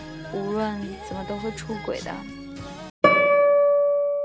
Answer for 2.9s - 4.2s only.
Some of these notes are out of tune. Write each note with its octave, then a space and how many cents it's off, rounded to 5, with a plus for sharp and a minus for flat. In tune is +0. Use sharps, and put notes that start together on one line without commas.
D5 -35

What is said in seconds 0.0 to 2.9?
无论怎么都会出轨的。